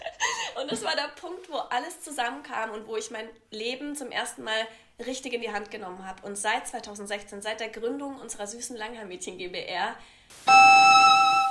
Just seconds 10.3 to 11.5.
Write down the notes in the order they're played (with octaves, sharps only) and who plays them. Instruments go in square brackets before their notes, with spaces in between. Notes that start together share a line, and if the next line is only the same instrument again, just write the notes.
[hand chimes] G5 [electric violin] E6